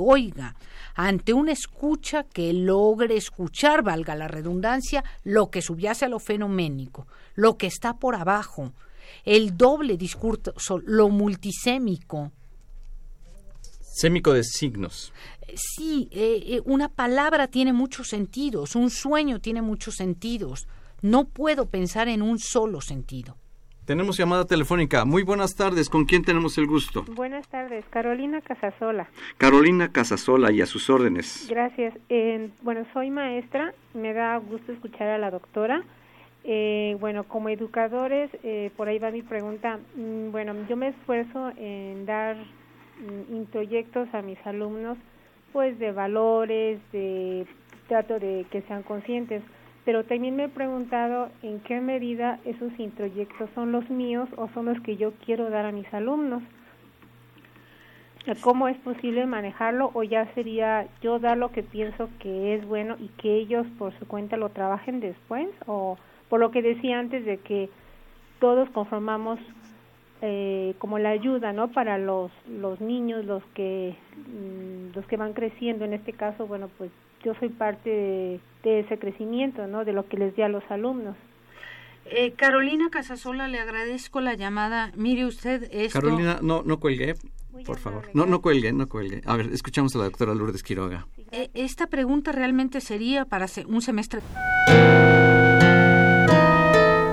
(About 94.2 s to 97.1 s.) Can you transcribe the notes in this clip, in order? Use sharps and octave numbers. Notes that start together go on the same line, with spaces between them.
F#5
A#2 E3 C4
F3
E3 D#4 D#5
A4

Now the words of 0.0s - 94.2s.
oiga, ante una escucha que logre escuchar, valga la redundancia, lo que subyace a lo fenoménico, lo que está por abajo, el doble discurso, lo multisémico. Sémico de signos. Sí, eh, eh, una palabra tiene muchos sentidos, un sueño tiene muchos sentidos. No puedo pensar en un solo sentido. Tenemos llamada telefónica. Muy buenas tardes. ¿Con quién tenemos el gusto? Buenas tardes. Carolina Casasola. Carolina Casasola y a sus órdenes. Gracias. bueno, soy maestra. Me da gusto escuchar a la doctora. Eh, bueno, como educadores, eh, por ahí va mi pregunta. Mm, bueno, yo me esfuerzo en dar mm, introyectos a mis alumnos, pues de valores, de trato de que sean conscientes pero también me he preguntado en qué medida esos introyectos son los míos o son los que yo quiero dar a mis alumnos. ¿Cómo es posible manejarlo o ya sería yo dar lo que pienso que es bueno y que ellos por su cuenta lo trabajen después? O por lo que decía antes de que todos conformamos eh, como la ayuda no para los los niños los que mm, los que van creciendo en este caso bueno pues yo soy parte de, ese crecimiento, ¿no? De lo que les di a los alumnos. Eh, Carolina Casasola, le agradezco la llamada. Mire usted esto... Carolina, no, no cuelgue, por favor. No, no cuelgue, no cuelgue. A ver, escuchamos a la doctora Lourdes Quiroga. Eh, esta pregunta realmente sería para un semestre